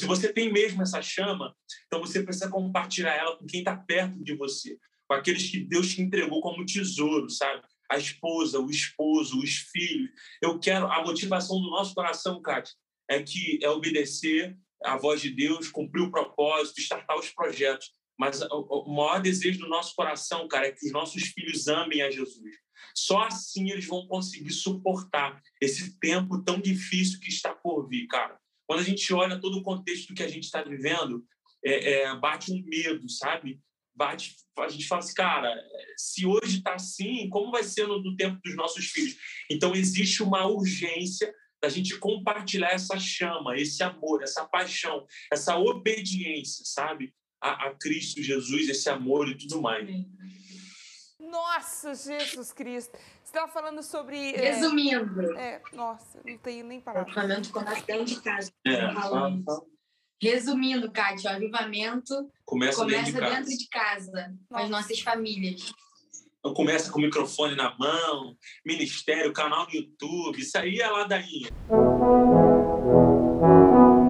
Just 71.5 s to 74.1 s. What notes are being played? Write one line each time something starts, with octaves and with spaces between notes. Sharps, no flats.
E2 B2 A3
B3
G#2 E3
B2
E2
F#2 E3
B3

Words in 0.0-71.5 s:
Se você tem mesmo essa chama, então você precisa compartilhar ela com quem está perto de você, com aqueles que Deus te entregou como tesouro, sabe? A esposa, o esposo, os filhos. Eu quero a motivação do nosso coração, Cátia, é que é obedecer à voz de Deus, cumprir o propósito, startar os projetos. Mas o maior desejo do nosso coração, cara, é que os nossos filhos amem a Jesus. Só assim eles vão conseguir suportar esse tempo tão difícil que está por vir, cara. Quando a gente olha todo o contexto que a gente está vivendo, é, é, bate um medo, sabe? A gente fala assim, cara, se hoje está assim, como vai ser no, no tempo dos nossos filhos? Então, existe uma urgência da gente compartilhar essa chama, esse amor, essa paixão, essa obediência, sabe? A, a Cristo Jesus, esse amor e tudo mais. Nossa, Jesus Cristo. Você estava falando sobre. É, Resumindo. É, é, nossa, não tenho nem palavras. Começa dentro de casa. É, fala, Resumindo, Kátia, o avivamento começa, começa dentro de casa, dentro de casa com as nossas famílias. Então começa com o microfone na mão, ministério, canal no YouTube. Isso aí é ladainha.